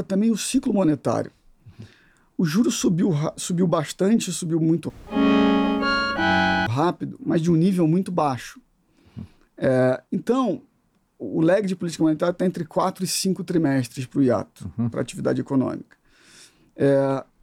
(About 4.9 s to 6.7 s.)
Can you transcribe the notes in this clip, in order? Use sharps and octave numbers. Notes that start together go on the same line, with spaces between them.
G3 A3 C#4 G#4 D#5
C#5 F6
F#2 E4 G5 G#5 F#6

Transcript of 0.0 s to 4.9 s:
também o ciclo monetário. O juro subiu, subiu bastante, subiu muito